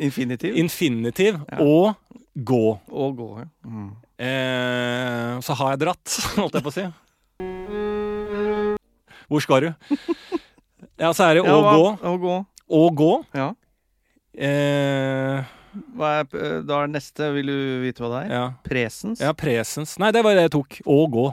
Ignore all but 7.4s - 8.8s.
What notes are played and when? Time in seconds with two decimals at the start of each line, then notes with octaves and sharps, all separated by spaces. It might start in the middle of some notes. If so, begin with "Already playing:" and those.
Already playing: F#3
7.69 G#3
8.29 G#3